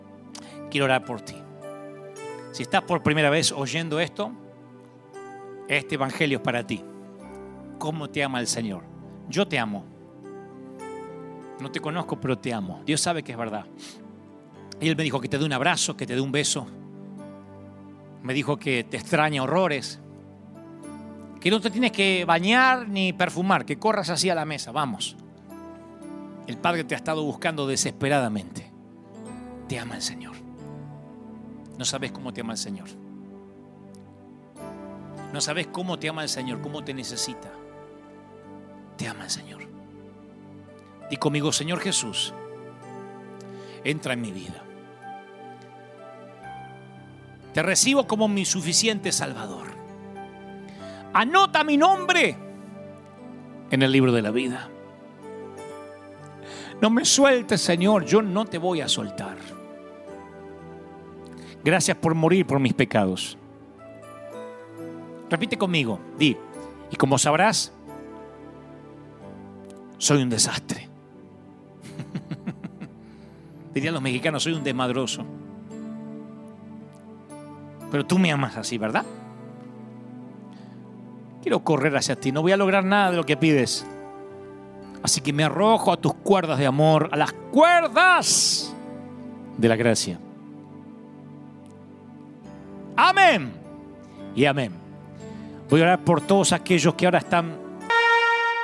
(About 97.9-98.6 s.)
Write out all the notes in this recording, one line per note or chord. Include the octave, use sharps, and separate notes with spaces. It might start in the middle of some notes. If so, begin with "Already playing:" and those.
Already playing: A#4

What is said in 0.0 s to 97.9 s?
Quiero orar por ti. Si estás por primera vez oyendo esto, este evangelio es para ti cómo te ama el Señor. Yo te amo. No te conozco, pero te amo. Dios sabe que es verdad. Él me dijo que te dé un abrazo, que te dé un beso. Me dijo que te extraña horrores. Que no te tienes que bañar ni perfumar, que corras así a la mesa. Vamos. El Padre te ha estado buscando desesperadamente. Te ama el Señor. No sabes cómo te ama el Señor. No sabes cómo te ama el Señor, cómo te necesita te ama el Señor. Di conmigo, Señor Jesús, entra en mi vida. Te recibo como mi suficiente Salvador. Anota mi nombre en el libro de la vida. No me sueltes, Señor, yo no te voy a soltar. Gracias por morir por mis pecados. Repite conmigo, di, y como sabrás, soy un desastre. Dirían los mexicanos, soy un desmadroso. Pero tú me amas así, ¿verdad? Quiero correr hacia ti, no voy a lograr nada de lo que pides. Así que me arrojo a tus cuerdas de amor, a las cuerdas de la gracia. Amén. Y amén. Voy a orar por todos aquellos que ahora están